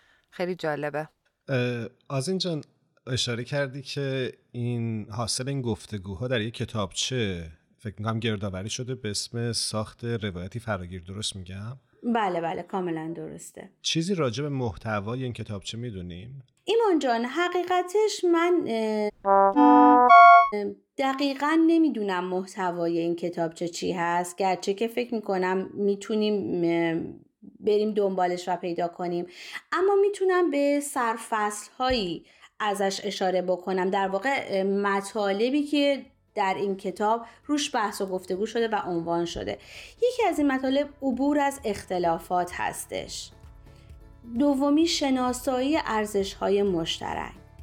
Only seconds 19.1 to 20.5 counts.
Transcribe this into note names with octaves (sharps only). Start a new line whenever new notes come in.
G3
B3 D4
F5 C#6